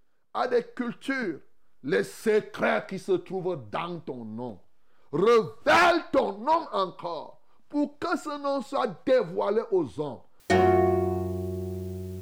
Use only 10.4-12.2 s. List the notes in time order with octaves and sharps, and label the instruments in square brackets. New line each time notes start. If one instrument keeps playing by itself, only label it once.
[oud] F#2 F4 F#4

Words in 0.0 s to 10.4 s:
à des cultures, les secrets qui se trouvent dans ton nom. Révèle ton nom encore pour que ce nom soit dévoilé aux hommes.